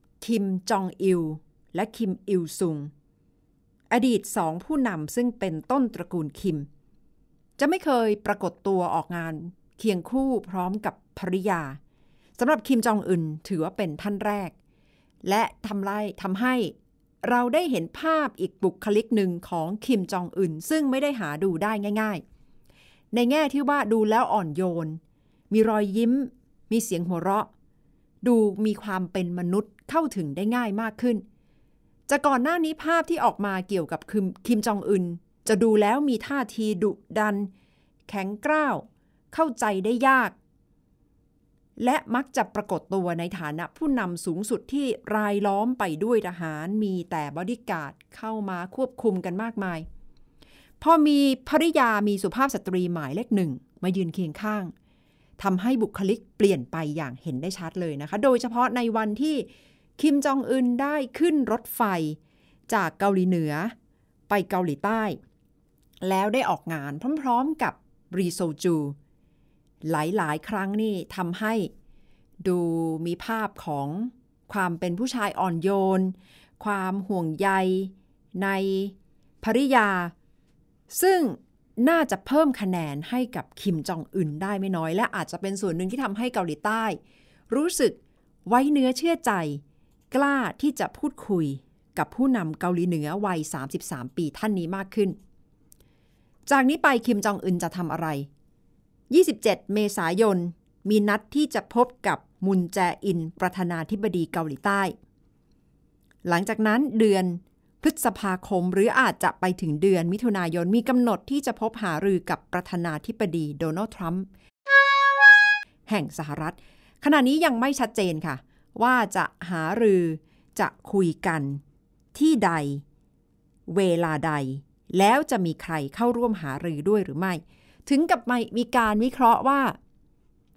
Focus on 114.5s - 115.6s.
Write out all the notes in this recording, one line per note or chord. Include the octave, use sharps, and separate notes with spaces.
C#5
G#5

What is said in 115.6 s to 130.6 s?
แห่งสหรัฐขณะนี้ยังไม่ชัดเจนค่ะว่าจะหารือจะคุยกันที่ใดเวลาใดแล้วจะมีใครเข้าร่วมหารือด้วยหรือไม่ถึงกับมีการวิเคราะห์ว่า